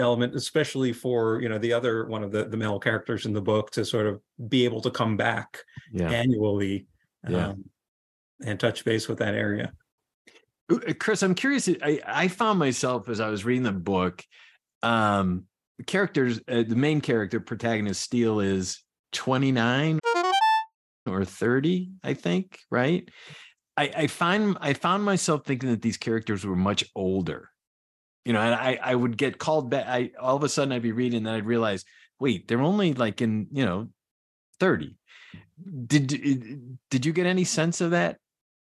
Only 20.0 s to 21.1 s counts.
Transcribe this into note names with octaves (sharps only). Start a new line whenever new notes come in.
A#4
F4
F#4
G5
A5